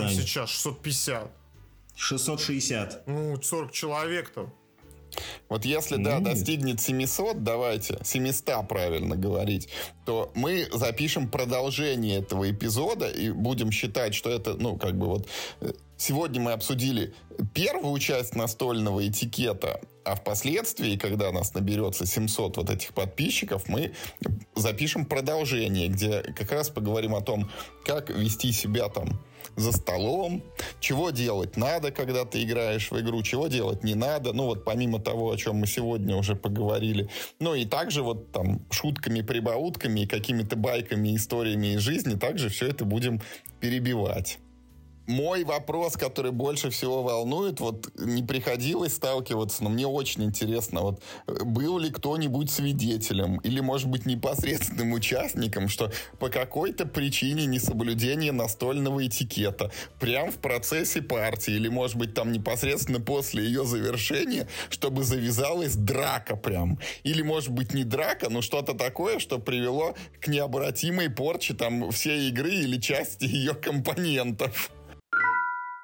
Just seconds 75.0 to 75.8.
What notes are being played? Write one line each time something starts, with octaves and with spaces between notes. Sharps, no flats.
B5 F6 F#6 B6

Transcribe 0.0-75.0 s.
там сейчас? 650? 660. Ну, 40 человек-то. Вот если, да, достигнет 700, давайте, 700 правильно говорить, то мы запишем продолжение этого эпизода и будем считать, что это, ну, как бы вот... Э, сегодня мы обсудили первую часть настольного этикета, а впоследствии, когда нас наберется 700 вот этих подписчиков, мы запишем продолжение, где как раз поговорим о том, как вести себя там за столом, чего делать надо, когда ты играешь в игру, чего делать не надо. Ну вот помимо того, о чем мы сегодня уже поговорили. Ну и также вот там шутками, прибаутками какими-то байками, историями из жизни также все это будем перебивать мой вопрос, который больше всего волнует, вот не приходилось сталкиваться, но мне очень интересно, вот был ли кто-нибудь свидетелем или, может быть, непосредственным участником, что по какой-то причине несоблюдения настольного этикета прям в процессе партии или, может быть, там непосредственно после ее завершения, чтобы завязалась драка прям. Или, может быть, не драка, но что-то такое, что привело к необратимой порче там всей игры или части ее компонентов.